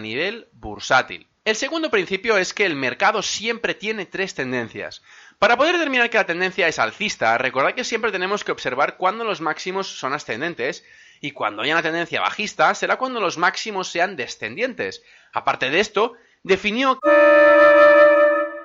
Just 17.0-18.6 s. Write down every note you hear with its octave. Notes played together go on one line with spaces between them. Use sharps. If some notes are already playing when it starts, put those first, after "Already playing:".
D#4 E4 D5 D#6